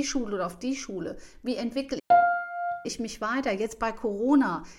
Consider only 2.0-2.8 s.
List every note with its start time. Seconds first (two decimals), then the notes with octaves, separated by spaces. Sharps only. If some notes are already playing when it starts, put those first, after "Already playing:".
2.10 F5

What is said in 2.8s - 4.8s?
ich mich weiter? Jetzt bei Corona.